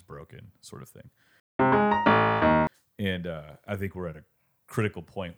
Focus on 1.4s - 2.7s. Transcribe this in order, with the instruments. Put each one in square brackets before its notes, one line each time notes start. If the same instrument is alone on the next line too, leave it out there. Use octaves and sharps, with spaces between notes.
[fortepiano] C3
G#3
A#5
A1
D#2